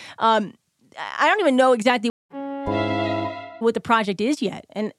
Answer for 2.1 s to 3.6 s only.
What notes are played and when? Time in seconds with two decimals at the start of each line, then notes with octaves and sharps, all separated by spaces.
2.32 C#4
2.67 G#2 E4 E5 F5